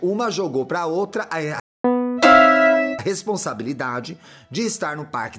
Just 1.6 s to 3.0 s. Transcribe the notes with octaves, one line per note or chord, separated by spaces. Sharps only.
B3
C4 D#4 E4 C#5 E5 F5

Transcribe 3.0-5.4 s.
responsabilidade de estar no parque